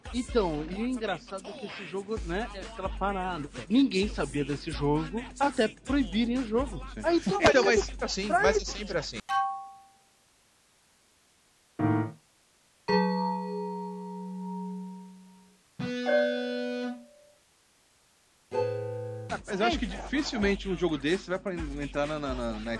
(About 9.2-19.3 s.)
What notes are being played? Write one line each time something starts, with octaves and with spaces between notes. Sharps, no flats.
G5 C#6 G6
A2 D#3 A#3
F#3 G#4 A#5
B3
C#5 D5 F#5
A2 G#4 B4 C5 A5